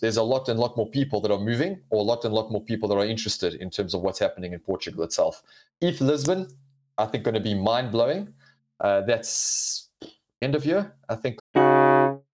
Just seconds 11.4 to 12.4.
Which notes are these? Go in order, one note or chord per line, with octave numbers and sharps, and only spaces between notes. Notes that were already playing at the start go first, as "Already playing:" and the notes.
C#3 D#4 F#4